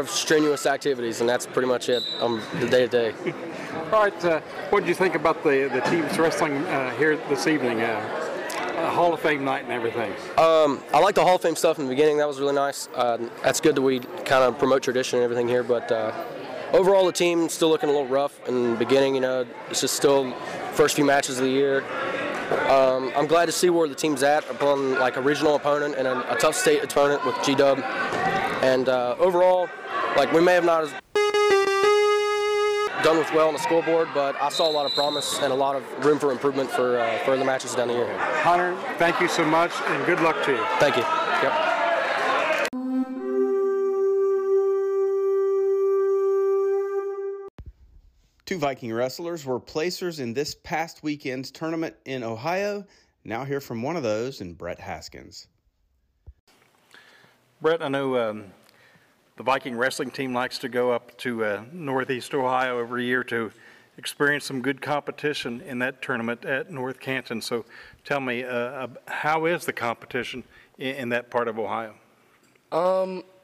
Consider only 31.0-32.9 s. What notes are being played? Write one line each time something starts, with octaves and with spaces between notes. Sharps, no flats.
G#4
G#4
G4
G4
G#4